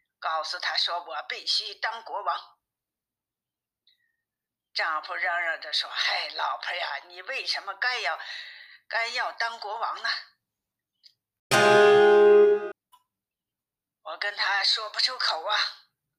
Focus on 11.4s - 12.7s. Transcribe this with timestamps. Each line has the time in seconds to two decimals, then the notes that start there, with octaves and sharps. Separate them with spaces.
11.51 G#3 F4 G4 G#4